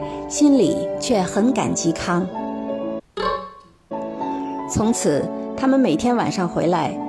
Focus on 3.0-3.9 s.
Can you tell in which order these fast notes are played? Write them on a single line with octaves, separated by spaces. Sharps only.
G#4 A4 C5 C#5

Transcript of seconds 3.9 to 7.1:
从此，他们每天晚上回来